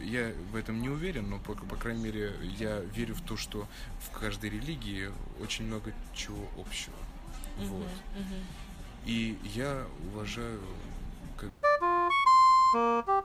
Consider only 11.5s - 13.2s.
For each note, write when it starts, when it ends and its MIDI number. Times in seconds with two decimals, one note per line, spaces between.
11.64 11.75 74
11.81 12.08 65
12.10 12.24 85
12.26 12.73 84
12.74 13.00 58
13.07 13.19 67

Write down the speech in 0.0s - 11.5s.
я в этом не уверен, но, по, по крайней мере, я верю в то, что в каждой религии очень много чего общего. Вот. Мгм. И я уважаю как